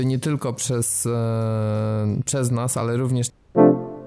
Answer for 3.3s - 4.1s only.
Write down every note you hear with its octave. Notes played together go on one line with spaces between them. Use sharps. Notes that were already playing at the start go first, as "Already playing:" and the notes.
C3 F3 A3 D4